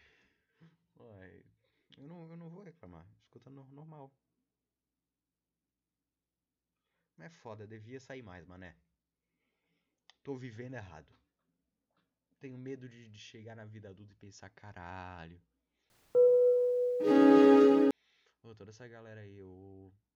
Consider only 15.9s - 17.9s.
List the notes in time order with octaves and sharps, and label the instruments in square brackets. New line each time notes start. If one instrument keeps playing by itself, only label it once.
[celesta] B4
[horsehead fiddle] C#4 D#4 [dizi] G#4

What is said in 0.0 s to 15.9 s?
Ué, eu não, eu não vou reclamar. Escutando normal. Mas é foda, devia sair mais, mané. Tô vivendo errado. Tenho medo de, de chegar na vida adulta e pensar, caralho.